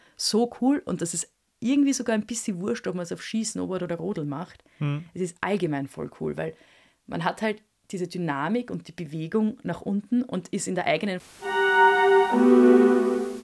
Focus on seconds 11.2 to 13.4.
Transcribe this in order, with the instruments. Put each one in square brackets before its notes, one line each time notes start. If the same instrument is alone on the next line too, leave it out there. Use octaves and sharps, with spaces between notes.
[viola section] G4 F#5 A#5
A3 B3 F#4 G4